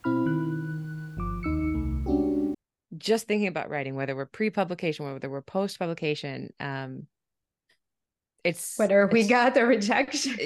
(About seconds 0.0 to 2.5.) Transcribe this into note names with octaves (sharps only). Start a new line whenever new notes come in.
B2 C4 E4 B5 F6
D#3 F#6
G1 F3 D6
D#2 D#4 E6 C#7
C2 A3
G#3 C#4 D4 F#4 G4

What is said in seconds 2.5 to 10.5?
just thinking about writing, whether we're pre-publication, whether we're post-publication. Um, it's whether it's, we got the rejection.